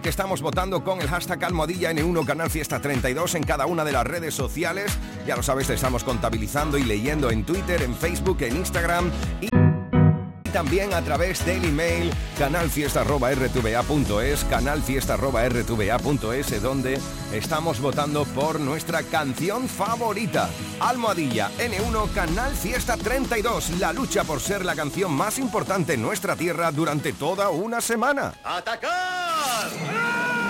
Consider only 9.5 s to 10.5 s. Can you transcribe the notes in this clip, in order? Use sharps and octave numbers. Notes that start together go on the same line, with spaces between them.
G2 D#3 F#3 B3
G2 D#3 F#3 B3